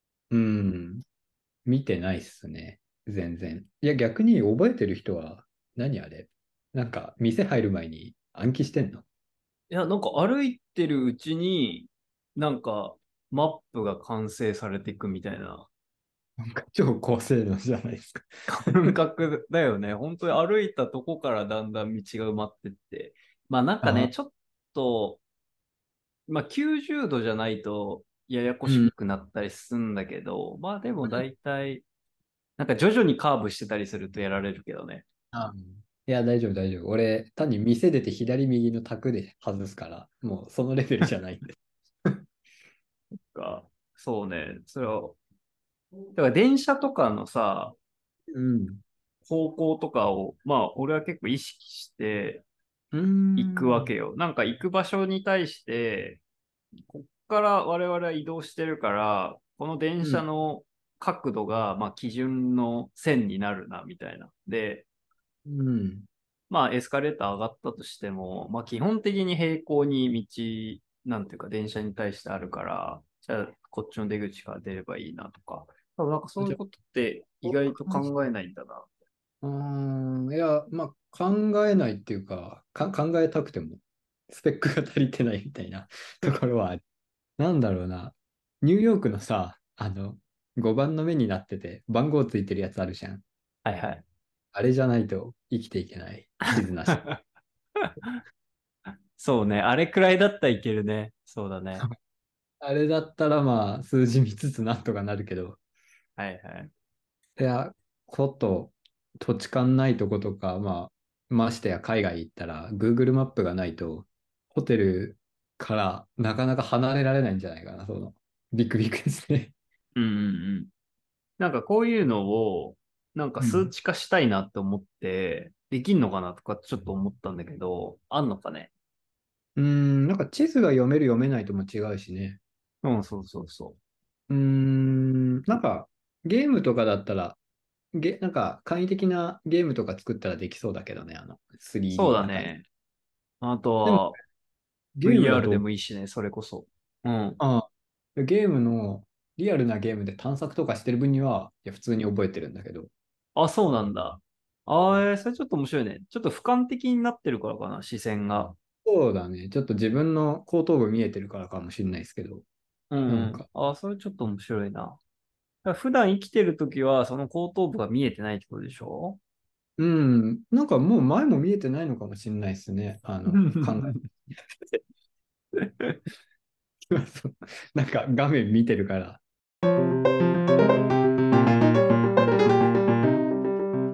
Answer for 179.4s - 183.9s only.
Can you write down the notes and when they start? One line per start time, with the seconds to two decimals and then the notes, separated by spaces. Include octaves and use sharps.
179.63 F3 C#5
179.77 C3
179.91 C3
180.05 C3 C5
180.20 F3
180.34 F3
180.47 C3 C#5
180.59 G#3 A#4
180.69 C5
180.76 C3
180.90 C3 G4
181.04 C3
181.18 C3
181.32 A#2 G4
181.47 A#2 F4
181.61 A#2 D#4
181.75 G3 C#5
181.90 A#2
182.04 G3
182.17 A#2 C5
182.28 A#4
182.32 G3
182.39 G#4
182.46 A#2 G4
182.61 A#2
182.75 G3
182.88 A#2
183.03 C3 D#4
183.17 C3
183.31 G3
183.45 G3
183.59 G3
183.73 C3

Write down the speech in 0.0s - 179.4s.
うん、見てないっすね。全然。いや、逆に覚えてる人は、何あれ？なんか、店入る前に暗記してんの？いや、なんか歩いてるうちに、なんかマップが完成されていくみたいななんか超高性能じゃないですか。感覚だよね。本当に歩いたとこからだんだん道が埋まってって。まあなんかあね、ちょっと、まあ90度じゃないとややこしくなったりするんだけど、まあでも大体、なんか徐々にカーブしてたりするとやられるけどね。いや、大丈夫、大丈夫。俺、単に店出て左右の卓で外すから、もうそのレベルじゃないんで。がそうね、それは、だから電車とかのさ、うん。方向とかを、まあ俺は結構意識してうん行くわけよ。なんか行く場所に対して、こっから我々は移動してるから、この電車の角度が、まあ、基準の線になるな、みたいな。で、うん。まあ、エスカレーター上がったとしても、まあ、基本的に平行に道、なんていうか、電車に対してあるから、じゃあ、こっちの出口から出ればいいなとか。多分なんかそういうことって意外と考えないんだな。うーん。いや、まあ、考えないっていうか、か考えたくても、スペックが足りてないみたいなところはある。なんだろうな。ニューヨークのさ、あの、5番の目になってて、番号ついてるやつあるじゃん。はいはい。あれじゃないと生きていけない。地図なし。そうね。あれくらいだったらいけるね。そうだね。あれだったらまあ、数字見つつなんとかなるけど、はいはい。いや、こと、土地勘ないとことか、まあ、ましてや海外行ったら、Google マップがないと、ホテルからなかなか離れられないんじゃないかな、その、ビックビックですね。うんうんうん。なんかこういうのを、なんか数値化したいなって思って、できんのかなとかちょっと思ったんだけど、あんのかね？うーん、なんか地図が読める読めないとも違うしね。うん、そうそうそうーん、なんか、ゲームとかだったら、ゲ、なんか簡易的なゲームとか作ったらできそうだけどね、あの、う。3D そうだ。ね。あとは、ゲームだ VR とでもいいしね、それこそ。うん。ああ、ゲームの、リアルなゲームで探索とかしてる分には、いや、普通に覚えてるんだけど。あ、そうなんだ。あーえーそれちょっと面白いね。ちょっと俯瞰的になってるからかな、視線が。そうだね。ちょっと自分の後頭部見えてるからかもしれないですけど。うん、うんなんか。あーそれちょっと面白いな。普段生きてるときは、その後頭部が見えてないってことでしょ？うん。なんかもう前も見えてないのかもしれないですね。あの、考え。なんか画面見てるから、